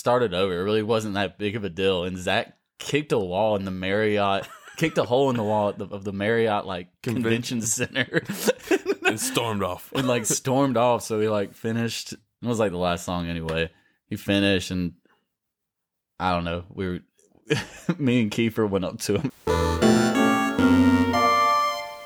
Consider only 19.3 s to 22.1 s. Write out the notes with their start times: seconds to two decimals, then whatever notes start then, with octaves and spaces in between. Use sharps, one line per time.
19.47 E2 D4 A4 B4
19.82 B2 F3 A3 G4 F6 F#6 A6
20.15 A3 C#4 G4 C#5
20.59 F#2 B3 C4 A#4 F6
21.13 D5 F5 A5 C6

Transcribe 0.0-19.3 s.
started over. It really wasn't that big of a deal. And Zach kicked a wall in the Marriott, kicked a hole in the wall of the, of the Marriott like convention center, and stormed off. and like stormed off. So we like finished. It was like the last song anyway. He finished, and I don't know. We were. me and Kiefer went up to him